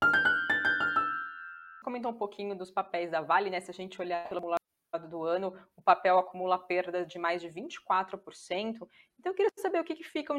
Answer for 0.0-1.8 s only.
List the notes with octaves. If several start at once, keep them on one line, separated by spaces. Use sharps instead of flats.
F6
G6
F#6
A6
G6
F6
E6